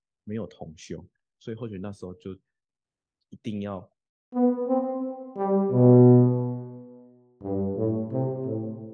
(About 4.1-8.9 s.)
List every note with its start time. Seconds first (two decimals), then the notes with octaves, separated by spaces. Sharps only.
4.34 B3
4.68 C4
5.37 G3
5.71 B2
7.43 G2
7.77 A2
8.11 C3
8.45 A2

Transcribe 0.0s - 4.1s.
没有同修，所以或许那时候就一定要